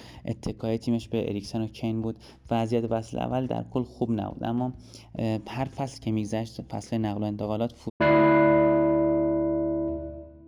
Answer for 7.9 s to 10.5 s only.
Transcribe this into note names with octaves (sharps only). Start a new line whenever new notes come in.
D2 E4 D5 F#6 C7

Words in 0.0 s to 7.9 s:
اتکای تیمش به اریکسن و کین بود. وضعیت فصل اول در کل خوب نبود. اما هر فصل که میگذشت فصل نقل و انتقالات